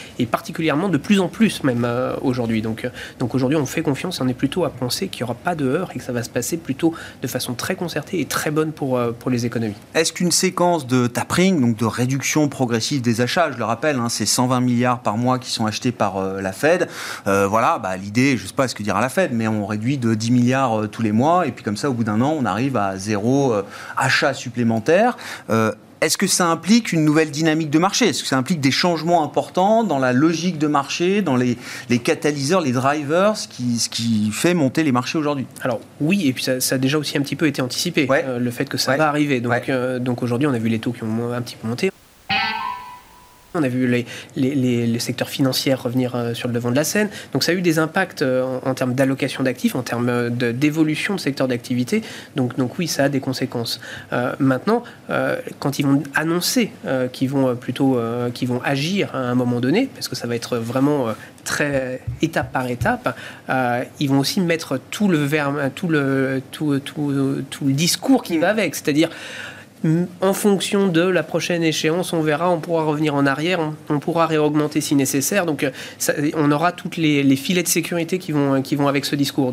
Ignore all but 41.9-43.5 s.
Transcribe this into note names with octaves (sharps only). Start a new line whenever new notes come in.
G#3 G5
A3 G#5
A#5
A5
A#5
C6
B5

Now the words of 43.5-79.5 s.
on a vu les, les, les, secteurs financiers revenir euh, sur le devant de la scène. Donc ça a eu des impacts en, termes d'allocation d'actifs, en termes d'évolution de, secteur d'activité. Donc, donc oui, ça a des conséquences. maintenant, quand ils vont annoncer qu'ils vont plutôt euh, qui vont agir à un moment donné, parce que ça va être vraiment euh, très étape par étape, euh, ils vont aussi mettre tout le verbe, tout le, tout, tout, tout le discours qui va avec, c'est-à-dire en fonction de la prochaine échéance, on verra, on pourra revenir en arrière, on, pourra réaugmenter si nécessaire. Donc, on aura toutes les, filets de sécurité qui vont, qui vont avec ce discours.